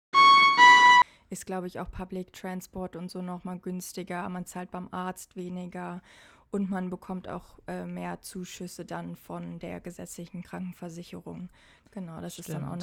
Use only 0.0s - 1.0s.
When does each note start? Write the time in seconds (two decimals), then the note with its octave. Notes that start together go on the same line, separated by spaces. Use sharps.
0.15 C#6
0.58 B5